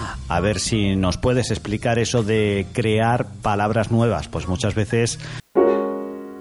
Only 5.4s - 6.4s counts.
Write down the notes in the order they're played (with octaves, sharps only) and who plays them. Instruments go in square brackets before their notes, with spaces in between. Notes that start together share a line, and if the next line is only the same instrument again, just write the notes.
[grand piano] G#3 C#4 F#4 A#4